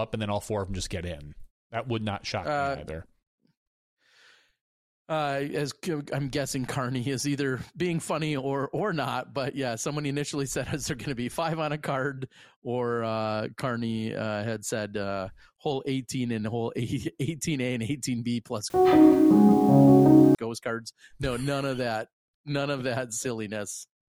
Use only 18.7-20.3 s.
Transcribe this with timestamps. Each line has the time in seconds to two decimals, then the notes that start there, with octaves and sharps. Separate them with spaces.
18.74 F#4
18.93 D#4
19.11 D#4
19.31 G#3
19.49 G#3
19.68 C#3
19.87 F#4
20.06 D#4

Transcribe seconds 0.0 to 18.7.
up, and then all four of them just get in. That would not shock Uh, me either. uh, as I'm guessing, Carney is either being funny or or not. But yeah, someone initially said is there going to be five on a card, or uh, Carney uh, had said uh, hole 18 and hole 18A and 18B plus